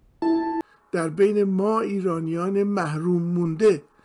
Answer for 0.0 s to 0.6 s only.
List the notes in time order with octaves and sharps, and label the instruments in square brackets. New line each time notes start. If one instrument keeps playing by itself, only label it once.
[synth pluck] E4 A5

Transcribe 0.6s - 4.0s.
در بین ما ایرانیان محروم مونده